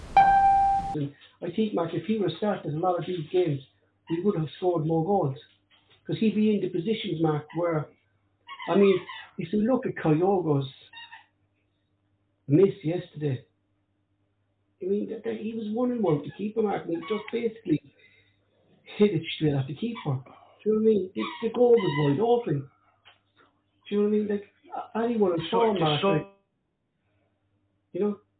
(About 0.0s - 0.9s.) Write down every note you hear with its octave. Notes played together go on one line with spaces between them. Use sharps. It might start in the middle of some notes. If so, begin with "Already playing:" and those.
G5